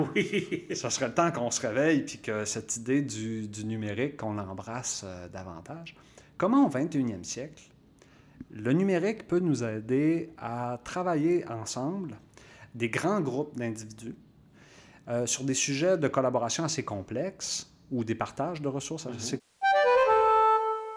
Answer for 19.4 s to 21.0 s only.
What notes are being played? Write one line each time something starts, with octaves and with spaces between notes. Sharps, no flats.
G5
D5
B4
C5
A4